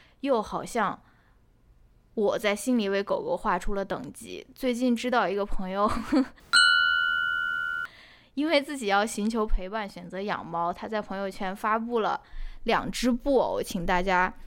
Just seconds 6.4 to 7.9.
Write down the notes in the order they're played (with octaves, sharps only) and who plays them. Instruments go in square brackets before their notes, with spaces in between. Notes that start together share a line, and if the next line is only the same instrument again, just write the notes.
[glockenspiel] F6 F#6 F#7